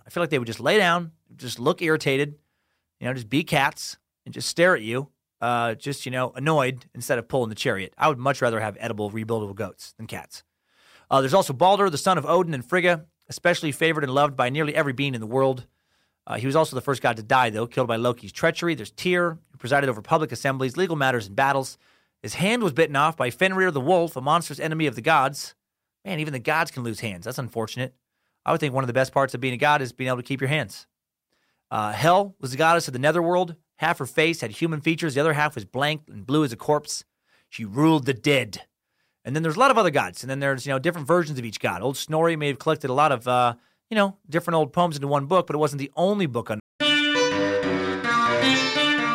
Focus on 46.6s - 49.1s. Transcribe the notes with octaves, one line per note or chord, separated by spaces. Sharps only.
D4
B4
G2
F#2
A#3
A#2
C4
A4
D4
A#3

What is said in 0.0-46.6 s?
I feel like they would just lay down, just look irritated, you know, just be cats and just stare at you uh, just, you know, annoyed instead of pulling the chariot. I would much rather have edible, rebuildable goats than cats. Uh, there's also Balder, the son of Odin and Frigga, especially favored and loved by nearly every being in the world. Uh, he was also the first god to die, though, killed by Loki's treachery. There's Tyr, who presided over public assemblies, legal matters, and battles. His hand was bitten off by Fenrir the wolf, a monstrous enemy of the gods. Man, even the gods can lose hands. That's unfortunate. I would think one of the best parts of being a god is being able to keep your hands. Uh, Hel was the goddess of the netherworld. Half her face had human features, the other half was blank and blue as a corpse. She ruled the dead. And then there's a lot of other gods, and then there's you know different versions of each god. Old Snorri may have collected a lot of uh, you know different old poems into one book, but it wasn't the only book on